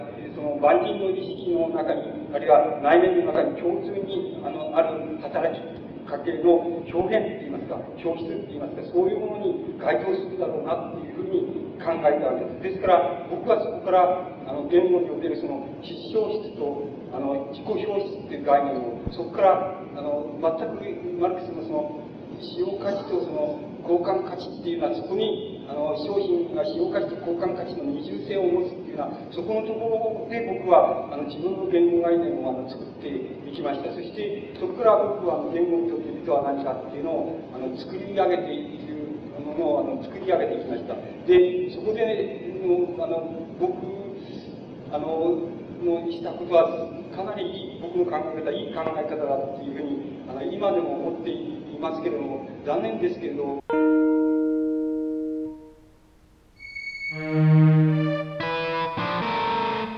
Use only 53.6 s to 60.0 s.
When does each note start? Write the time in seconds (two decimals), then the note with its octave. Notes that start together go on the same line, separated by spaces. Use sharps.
53.70 D#4 A#4
56.55 C#7
57.08 D#3
57.85 D5
58.40 E4 B4
58.99 F3 D4
59.22 A3 A#4